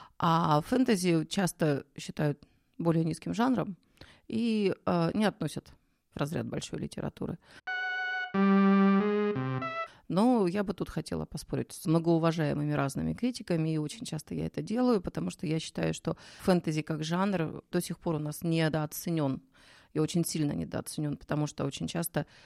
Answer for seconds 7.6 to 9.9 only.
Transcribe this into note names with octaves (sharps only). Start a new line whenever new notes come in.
F#5
G3
G#3
C3
E5